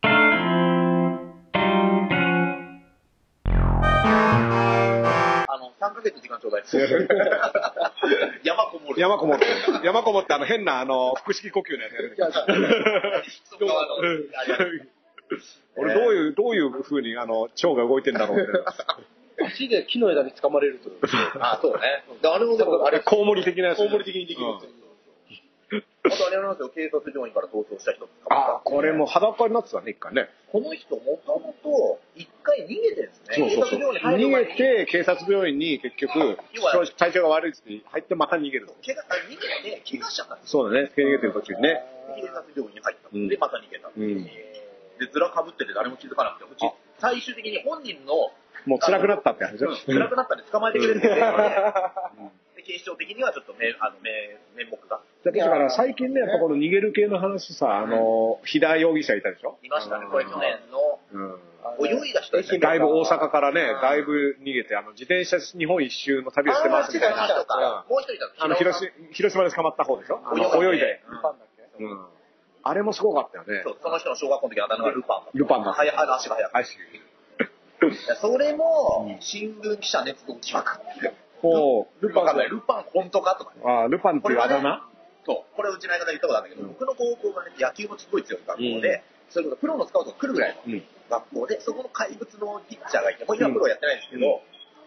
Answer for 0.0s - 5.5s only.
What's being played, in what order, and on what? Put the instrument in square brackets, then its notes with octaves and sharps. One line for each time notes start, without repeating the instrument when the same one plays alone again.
[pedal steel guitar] A3 D4 D#4 F5
F3 C4 E4
F#3 G3 D#4 F4
F3 C#4 F#5
[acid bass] F1
[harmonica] D#5 G5
[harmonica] E3 G#3 D#4 [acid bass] A3
[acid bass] A#2
[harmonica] G3 A#3
E3 F3 G4